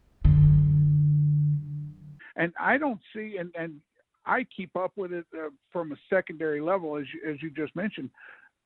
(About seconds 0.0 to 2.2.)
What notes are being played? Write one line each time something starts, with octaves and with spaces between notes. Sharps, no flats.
F#2 D3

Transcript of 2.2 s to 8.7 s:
and I don't see and and I keep up with it uh, from a secondary level as you, as you just mentioned.